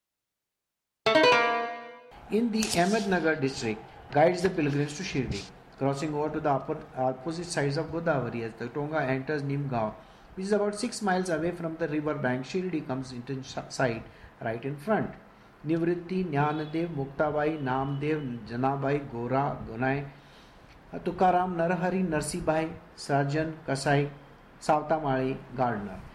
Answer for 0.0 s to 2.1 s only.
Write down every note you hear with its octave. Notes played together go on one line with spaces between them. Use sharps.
A3
D#4
B4
A#3